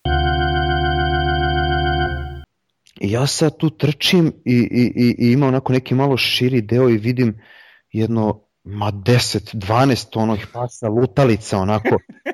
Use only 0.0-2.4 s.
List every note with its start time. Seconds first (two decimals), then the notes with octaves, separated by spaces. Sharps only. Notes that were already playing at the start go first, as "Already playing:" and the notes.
0.05 D2 C3 F4 F#5 G6